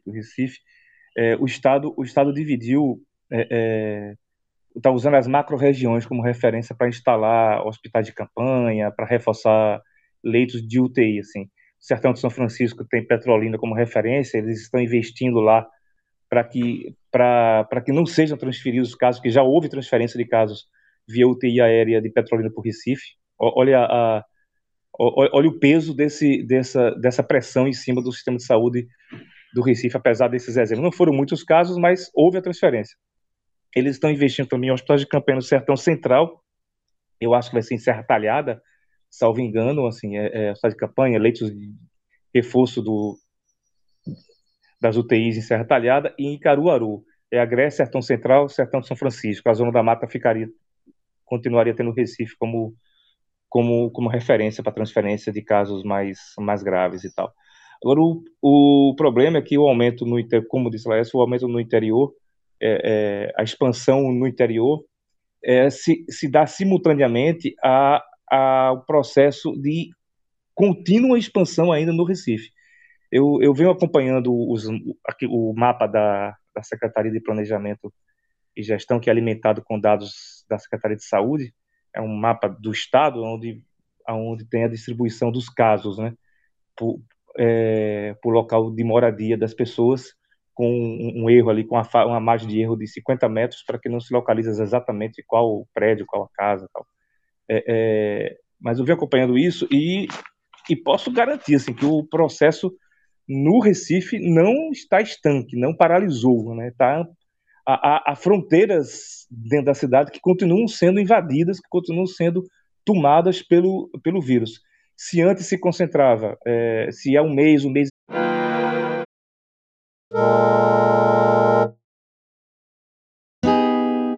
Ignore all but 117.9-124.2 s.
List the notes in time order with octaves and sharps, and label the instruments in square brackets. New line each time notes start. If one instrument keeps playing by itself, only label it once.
[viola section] D#3 F#3 A#3 F4 B4 G5
[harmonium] A#2 G#3 A4 A#4
[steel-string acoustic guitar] B3 D#4 G4 G#4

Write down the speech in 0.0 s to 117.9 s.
do Recife, é, o, Estado, o Estado dividiu é, é está usando as macro-regiões como referência para instalar hospitais de campanha, para reforçar leitos de UTI, assim. O Sertão de São Francisco tem Petrolina como referência, eles estão investindo lá para que para que não sejam transferidos casos, que já houve transferência de casos via UTI aérea de Petrolina para o Recife. Olha, a, olha o peso desse, dessa, dessa pressão em cima do sistema de saúde do Recife, apesar desses exemplos. Não foram muitos casos, mas houve a transferência. Eles estão investindo também em hospitais de campanha no Sertão Central. Eu acho que vai ser em Serra Talhada, salvo engano, assim, é, é hospital de campanha, leitos de reforço do, das UTIs em Serra Talhada e em Caruaru. É a Grécia, Sertão Central, Sertão de São Francisco. A Zona da Mata ficaria, continuaria tendo Recife como, como, como referência para transferência de casos mais, mais graves e tal. Agora, o, o problema é que o aumento no interior, como disse Laércio, o aumento no interior é, é, a expansão no interior é, se, se dá simultaneamente ao processo de contínua expansão ainda no Recife. Eu, eu venho acompanhando os, aqui, o mapa da, da Secretaria de Planejamento e Gestão, que é alimentado com dados da Secretaria de Saúde, é um mapa do Estado, onde, onde tem a distribuição dos casos, né, por, é, por local de moradia das pessoas, com um, um erro ali, com uma, uma, margem de erro de 50 metros, para que não se localize exatamente qual prédio, qual a casa, tal. É, é, mas eu venho acompanhando isso e, e posso garantir assim, que o processo no Recife não está estanque, não paralisou, né? Há, fronteiras dentro da cidade que continuam sendo invadidas, que continuam sendo tomadas pelo, pelo vírus. Se antes se concentrava, é, se há um mês, um mês